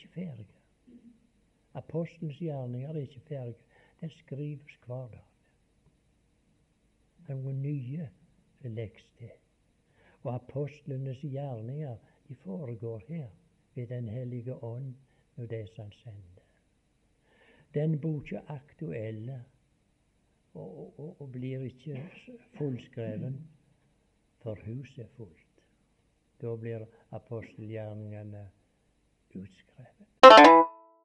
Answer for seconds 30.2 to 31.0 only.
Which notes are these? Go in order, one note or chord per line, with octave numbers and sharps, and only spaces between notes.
C4
A3
D3
E3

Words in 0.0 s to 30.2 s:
ikke ferdig. Apostelens gjerninger er ikke ferdig. Den skrives hver dag. noen nye legges til. Og apostlenes gjerninger de foregår her ved Den hellige ånd når det han sender. Den blir ikke aktuell og, og, og, blir ikke fullskreven, for huset er fullt. Da blir apostelgjerningene utskrevet,